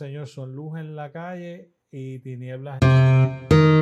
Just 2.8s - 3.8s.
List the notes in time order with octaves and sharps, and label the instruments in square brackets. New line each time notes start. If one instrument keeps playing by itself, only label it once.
[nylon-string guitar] C3
D#3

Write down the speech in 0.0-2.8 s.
Señor, son luz en la calle y tinieblas